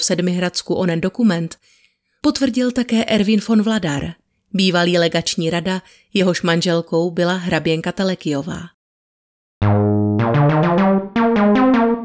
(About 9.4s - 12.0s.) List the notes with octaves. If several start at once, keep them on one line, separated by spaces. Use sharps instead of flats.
G#2
A#2
D3
D#3
F3
G3
A#3
G#3
C4
A#3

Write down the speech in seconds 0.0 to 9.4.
v Sedmihradsku onen dokument, potvrdil také Erwin von Vladar, bývalý legační rada, jehož manželkou byla hraběnka Telekijová.